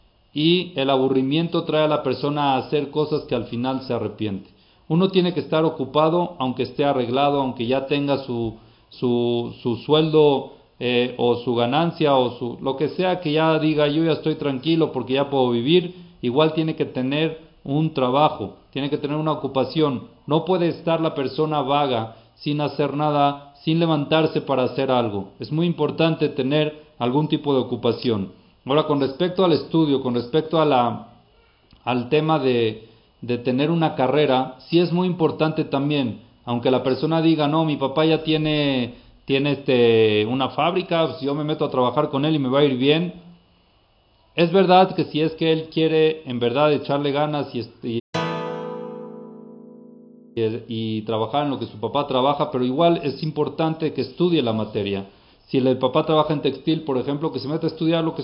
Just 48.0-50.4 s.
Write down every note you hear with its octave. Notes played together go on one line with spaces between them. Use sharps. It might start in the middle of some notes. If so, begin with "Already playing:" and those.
E3 G3 A3 B3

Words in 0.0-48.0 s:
y el aburrimiento trae a la persona a hacer cosas que al final se arrepiente. Uno tiene que estar ocupado, aunque esté arreglado, aunque ya tenga su su, su sueldo eh, o su ganancia o su, lo que sea que ya diga yo ya estoy tranquilo porque ya puedo vivir, igual tiene que tener un trabajo, tiene que tener una ocupación. No puede estar la persona vaga sin hacer nada, sin levantarse para hacer algo. Es muy importante tener algún tipo de ocupación. Ahora, con respecto al estudio, con respecto a la, al tema de, tener una carrera, sí es muy importante también aunque la persona diga, no, mi papá ya tiene, tiene este, una fábrica, si yo me meto a trabajar con él y me va a ir bien. Es verdad que si es que él quiere en verdad echarle ganas y,